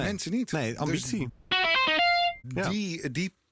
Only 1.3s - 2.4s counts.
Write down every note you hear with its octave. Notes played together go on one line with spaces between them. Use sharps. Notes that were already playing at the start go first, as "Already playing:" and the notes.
F#4
E4
C5
D#4
F5